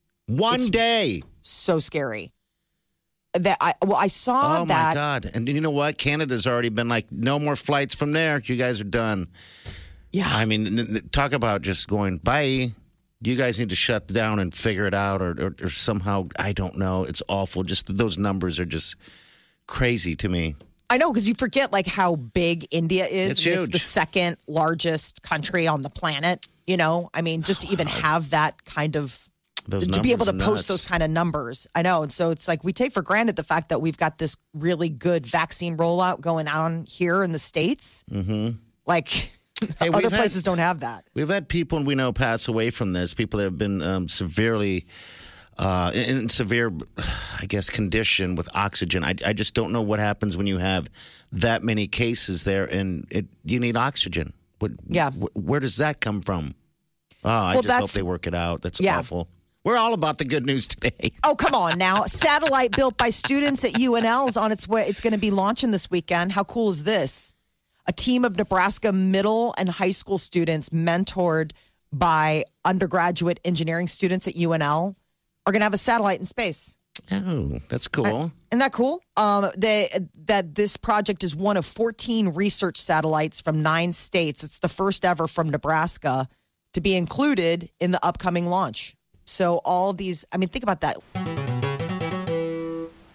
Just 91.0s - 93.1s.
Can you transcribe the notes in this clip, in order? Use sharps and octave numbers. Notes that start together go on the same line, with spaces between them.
F#3
E3
C#3
B2
C#3
E3
F#3
E3
F#3
E3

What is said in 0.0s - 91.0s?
One It's- day. So scary. That I well, I saw Oh that. my god! And you know what? Canada's already been like, no more flights from there. You guys are done. Yeah, I mean, talk about just going bye. You guys need to shut down and figure it out, or, or, or somehow I don't know. It's awful. Just those numbers are just crazy to me. I know because you forget like how big India is. It's I mean, huge. the second largest country on the planet. You know, I mean, just to even have that kind of Those to be able to post those kind of numbers. I know. And so it's like we take for granted the fact that we've got this really good vaccine rollout going on here in the States. Mm-hmm. Like Hey, other we've had- places don't have that. We've had people we know pass away from this. People that have been um, severely uh, in severe, I guess, condition with oxygen. I, I just don't know what happens when you have that many cases there, and it you need oxygen. What, Yeah. wh- where does that come from? Oh, I Well, just hope they work it out. That's Yeah. awful. We're all about the good news today. Oh, come on now. Satellite built by students at UNL is on its way. It's going to be launching this weekend. How cool is this? A team of Nebraska middle and high school students, mentored by undergraduate engineering students at UNL, are going to have a satellite in space. Oh, that's cool. Isn't that cool? Um, they, that this project is one of 14 research satellites from nine states. It's the first ever from Nebraska to be included in the upcoming launch. So all these, I mean, think about that.